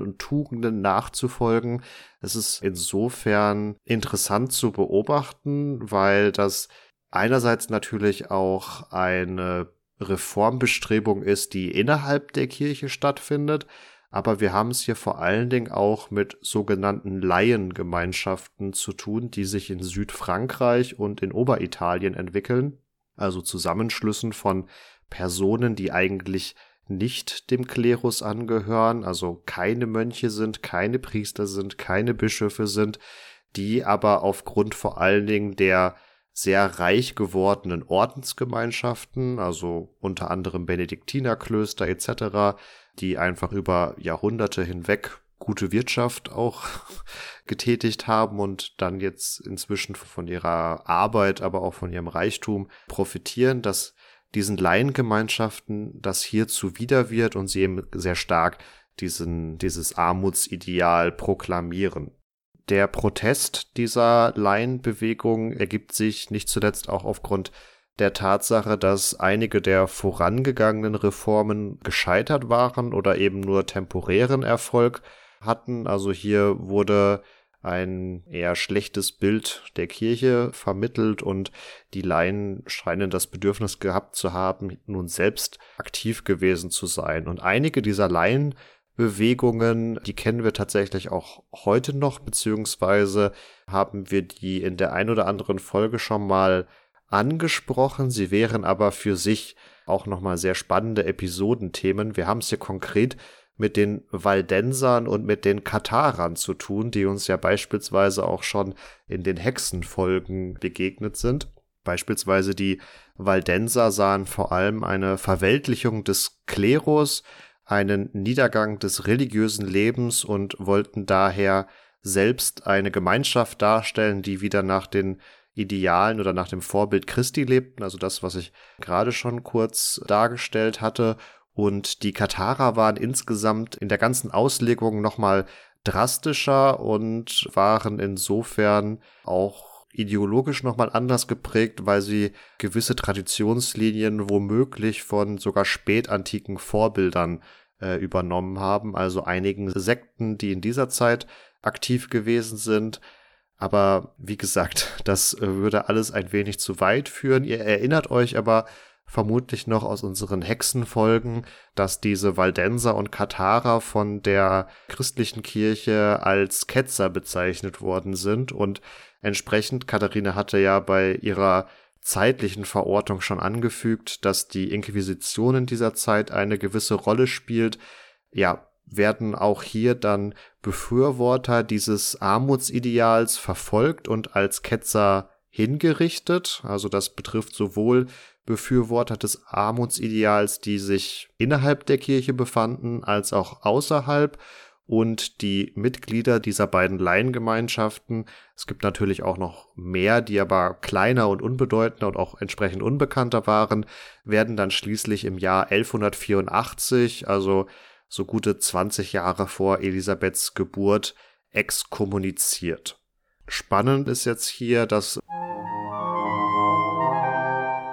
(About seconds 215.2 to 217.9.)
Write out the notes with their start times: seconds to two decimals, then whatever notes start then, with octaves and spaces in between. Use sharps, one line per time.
215.30 F3 G#5
215.41 A5
215.48 G#2
215.64 G#2 A#5
215.81 G#3
215.91 D6
215.98 F3 C#6
216.15 G#2 C6
216.24 B5
216.32 G#2 C6
216.49 G#2
216.66 E3
216.83 E3
217.00 C3 A#5
217.12 G#5
217.17 C3
217.23 G5
217.34 C3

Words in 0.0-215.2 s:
und Tugenden nachzufolgen. Es ist insofern interessant zu beobachten, weil das einerseits natürlich auch eine Reformbestrebung ist, die innerhalb der Kirche stattfindet, aber wir haben es hier vor allen Dingen auch mit sogenannten Laiengemeinschaften zu tun, die sich in Südfrankreich und in Oberitalien entwickeln, also Zusammenschlüssen von Personen, die eigentlich nicht dem Klerus angehören, also keine Mönche sind, keine Priester sind, keine Bischöfe sind, die aber aufgrund vor allen Dingen der sehr reich gewordenen Ordensgemeinschaften, also unter anderem Benediktinerklöster etc., die einfach über Jahrhunderte hinweg gute Wirtschaft auch getätigt haben und dann jetzt inzwischen von ihrer Arbeit, aber auch von ihrem Reichtum profitieren, dass diesen Laiengemeinschaften das hier zuwider wird und sie eben sehr stark diesen, dieses Armutsideal proklamieren. Der Protest dieser Laienbewegung ergibt sich nicht zuletzt auch aufgrund der Tatsache, dass einige der vorangegangenen Reformen gescheitert waren oder eben nur temporären Erfolg hatten. Also hier wurde ein eher schlechtes Bild der Kirche vermittelt und die Laien scheinen das Bedürfnis gehabt zu haben, nun selbst aktiv gewesen zu sein. Und einige dieser Laienbewegungen, die kennen wir tatsächlich auch heute noch, beziehungsweise haben wir die in der ein oder anderen Folge schon mal angesprochen. Sie wären aber für sich auch nochmal sehr spannende Episodenthemen. Wir haben es hier konkret mit den Waldensern und mit den Katarern zu tun, die uns ja beispielsweise auch schon in den Hexenfolgen begegnet sind. Beispielsweise die Waldenser sahen vor allem eine Verweltlichung des Klerus, einen Niedergang des religiösen Lebens und wollten daher selbst eine Gemeinschaft darstellen, die wieder nach den Idealen oder nach dem Vorbild Christi lebten, also das, was ich gerade schon kurz dargestellt hatte, und die Katarer waren insgesamt in der ganzen Auslegung nochmal drastischer und waren insofern auch ideologisch nochmal anders geprägt, weil sie gewisse Traditionslinien womöglich von sogar spätantiken Vorbildern äh, übernommen haben, also einigen Sekten, die in dieser Zeit aktiv gewesen sind. Aber wie gesagt, das äh, würde alles ein wenig zu weit führen. Ihr erinnert euch aber vermutlich noch aus unseren Hexenfolgen, dass diese Waldenser und Katharer von der christlichen Kirche als Ketzer bezeichnet worden sind und entsprechend, Katharina hatte ja bei ihrer zeitlichen Verortung schon angefügt, dass die Inquisition in dieser Zeit eine gewisse Rolle spielt. Ja, werden auch hier dann Befürworter dieses Armutsideals verfolgt und als Ketzer hingerichtet. Also das betrifft sowohl Befürworter des Armutsideals, die sich innerhalb der Kirche befanden, als auch außerhalb. und die Mitglieder dieser beiden Laiengemeinschaften, es gibt natürlich auch noch mehr, die aber kleiner und unbedeutender und auch entsprechend unbekannter waren, werden dann schließlich im Jahr 1184, also so gute 20 Jahre vor Elisabeths Geburt, exkommuniziert. Spannend ist jetzt hier das